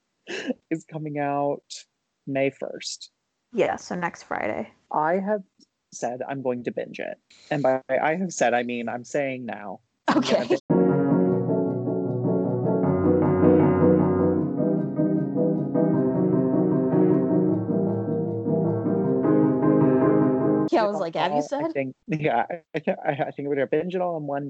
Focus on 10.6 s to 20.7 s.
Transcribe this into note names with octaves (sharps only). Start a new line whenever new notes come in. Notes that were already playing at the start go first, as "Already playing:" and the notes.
F#3 A#3 C#4
C#3
F#3 A#3 C#4
B2
F#3 A3 C#4
B2
F#3 A3 C#4
B2
F#3 A3 C#4
B2
F#3 A3 C#4
F#2
D#3 F#3 B3
F#2
D#3 F#3 B3
F#2
D#3 F#3 B3
F#2
D#3 F#3 B3
C#3
E3 G3 B3 D#4
C#3
E3 G3 B3 D#4
C#3
E3 G3 B3 D#4
C#3
E3 G3 B3 D#4
C3
D#3 F#3
C3
D#3 F#3
C3
D#3 F#3
C3
D#3 F#3
A2
E3 G3 A#3
A2
E3 G3 A#3
A2
E3 G3 A#3
A2
E3 G3 A#3
C3
D#3 G#3 C4
C3
D#3 G#3 C4
C3
D#3 G#3 C4
C3
D#3 G#3 C4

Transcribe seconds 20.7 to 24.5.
Yeah. I was like, have you said? I think, yeah, I, I, I think I'm going to binge it all in one